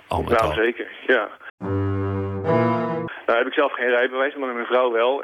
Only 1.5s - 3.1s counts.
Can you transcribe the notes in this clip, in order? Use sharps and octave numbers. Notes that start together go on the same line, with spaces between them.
G2
A#2 E3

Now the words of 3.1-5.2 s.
Nou heb ik zelf geen rijbewijs, maar mijn vrouw wel.